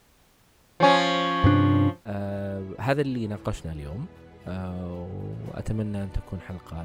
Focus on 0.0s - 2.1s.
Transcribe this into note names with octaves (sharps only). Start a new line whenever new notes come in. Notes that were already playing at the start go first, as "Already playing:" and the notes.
F3 C#4
G2 C3 D4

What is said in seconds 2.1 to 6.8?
هذا اللي ناقشنا اليوم وأتمنى أن تكون حلقة